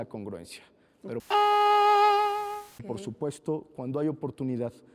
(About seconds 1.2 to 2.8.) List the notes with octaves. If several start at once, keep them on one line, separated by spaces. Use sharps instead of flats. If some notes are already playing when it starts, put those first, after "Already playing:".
G#4